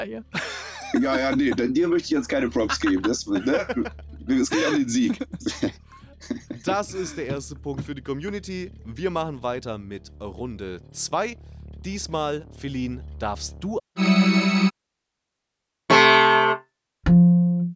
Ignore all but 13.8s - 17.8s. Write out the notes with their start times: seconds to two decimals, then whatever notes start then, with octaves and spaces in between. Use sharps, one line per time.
13.95 F#3 G3 E4 D#6 E6 C#7
15.90 C3 A3
17.06 F3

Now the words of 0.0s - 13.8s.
hier. Ja, ja, nee, dann- dir möchte ich jetzt keine Props geben. Das, ne? Es geht um den Sieg. Das ist der erste Punkt für die Community. Wir machen weiter mit Runde 2. Diesmal, Feline, darfst du